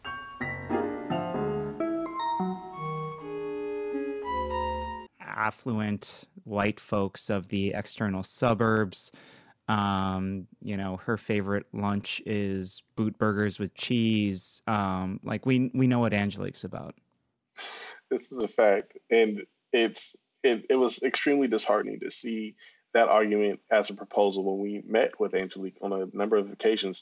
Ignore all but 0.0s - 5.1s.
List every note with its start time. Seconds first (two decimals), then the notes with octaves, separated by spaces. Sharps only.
0.05 C#6 G6 F7
0.40 F#1 A#6 B6
0.69 A#3 D#4 F4 G4 G#4
0.81 D4
1.10 F3 E5 F#5 F7
1.34 D2 D3 G#3
1.80 E4
2.06 C6
2.20 A#5
2.40 F#3
2.74 D#3 C#6
3.22 D4 G#4
3.93 C#4
4.24 D2 B5
4.52 A#5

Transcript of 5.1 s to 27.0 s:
affluent white folks of the external suburbs. Um, you know, her favorite lunch is boot burgers with cheese. Um, like we we know what Angelique's about. this is a fact, and it's it, it was extremely disheartening to see that argument as a proposal when we met with Angelique on a number of occasions